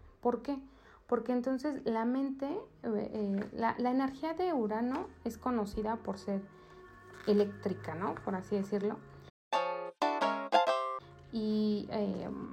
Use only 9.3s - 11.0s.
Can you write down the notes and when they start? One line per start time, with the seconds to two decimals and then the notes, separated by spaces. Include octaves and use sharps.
9.53 F3 F#4 G#4 C#5 A5
10.02 D4 E4 F#4 A4
10.21 G#3 C#4 A#4 C#5 E5
10.52 G#4 C5 F5 G#5 A5
10.67 G4 C5 E5